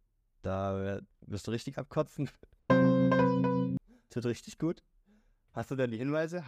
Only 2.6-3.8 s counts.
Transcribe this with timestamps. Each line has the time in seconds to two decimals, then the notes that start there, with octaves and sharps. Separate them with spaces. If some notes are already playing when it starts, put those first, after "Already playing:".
2.70 C3 F#3 C4 C5
3.12 C5
3.19 B4
3.44 B4